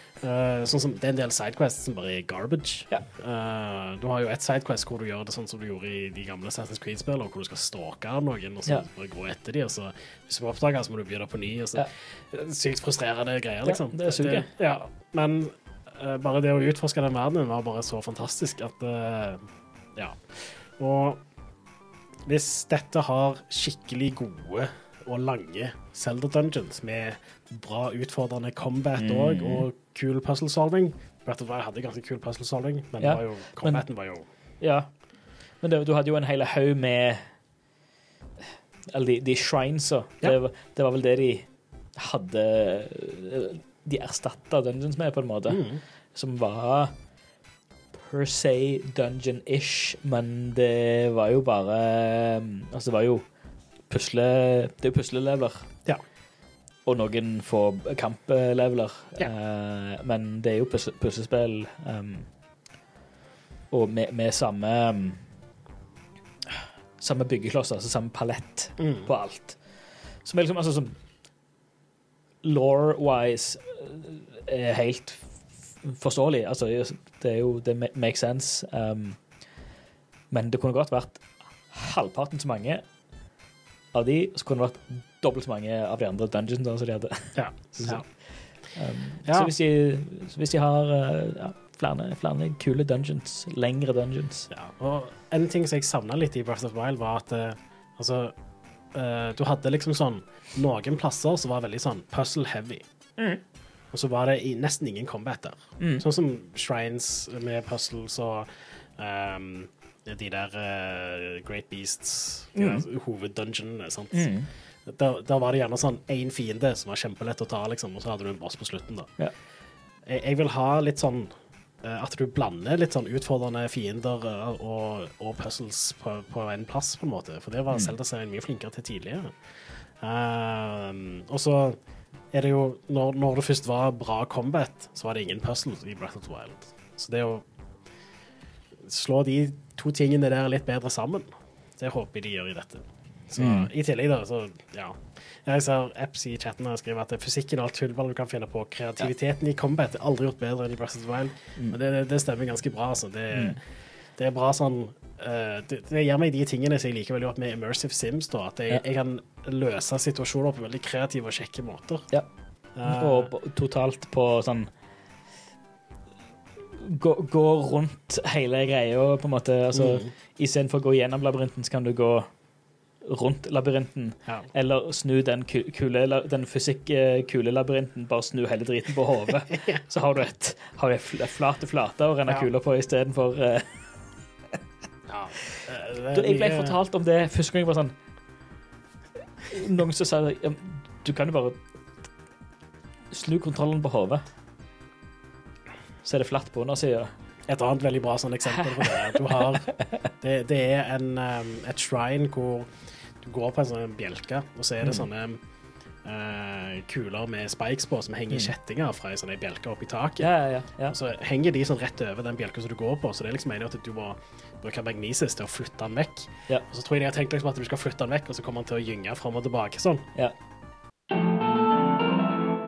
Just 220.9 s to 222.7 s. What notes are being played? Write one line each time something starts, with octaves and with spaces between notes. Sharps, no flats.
A2 F3 A3 G4
A#2 A3 A4
A4
F2 D3 A3
F2 E3 G3 A#4
C5
E5
F2 E3 A3